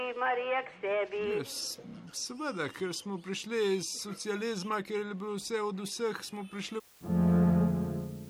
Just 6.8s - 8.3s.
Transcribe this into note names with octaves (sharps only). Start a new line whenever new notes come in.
F2 D3 F3 G#3 A3